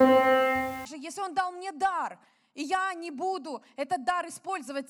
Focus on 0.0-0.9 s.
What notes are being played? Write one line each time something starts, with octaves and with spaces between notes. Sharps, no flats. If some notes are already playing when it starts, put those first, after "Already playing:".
Already playing: C4